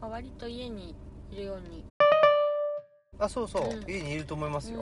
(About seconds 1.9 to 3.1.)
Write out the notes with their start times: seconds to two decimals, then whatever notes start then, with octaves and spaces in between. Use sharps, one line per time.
2.00 D5
2.12 D#5
2.23 D5